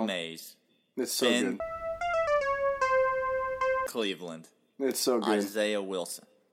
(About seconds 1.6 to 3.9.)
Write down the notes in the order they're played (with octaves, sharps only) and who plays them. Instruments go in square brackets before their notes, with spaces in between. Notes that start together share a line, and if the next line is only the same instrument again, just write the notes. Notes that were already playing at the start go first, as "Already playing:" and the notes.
Already playing: [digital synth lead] E5
F5
E5
D5
C#5
C5
C5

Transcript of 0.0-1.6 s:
Mays, It's so Ben good.